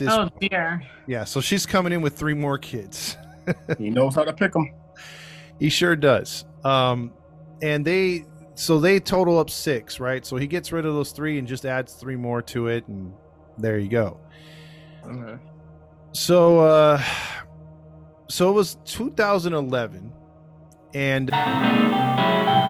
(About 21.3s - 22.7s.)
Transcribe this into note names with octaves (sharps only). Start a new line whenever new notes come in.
C#2 D3 F#5 A#5
B1 A2 C4
G3 G#3 A#3 C4 D#4
C2 G4
F#3 G#3 C#4 E4 G4
C2 A2 G5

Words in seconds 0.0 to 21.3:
this Oh dear. yeah, so she's coming in with three more kids. He knows how to pick them. He sure does. Um, and they, so they total up six, right? So he gets rid of those three and just adds three more to it, and there you go. Okay. So, uh, so it was 2011, and